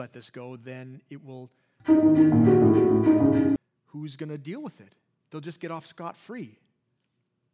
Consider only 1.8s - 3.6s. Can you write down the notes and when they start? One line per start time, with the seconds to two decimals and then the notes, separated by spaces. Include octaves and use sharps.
1.88 D#4
2.02 D#3
2.17 D#3
2.32 A#2
2.47 F#4
2.61 A2
2.76 F#4
2.91 A2
3.06 D#4
3.20 C#3
3.35 C#3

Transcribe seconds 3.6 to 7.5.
who's going to deal with it? They'll just get off scot free.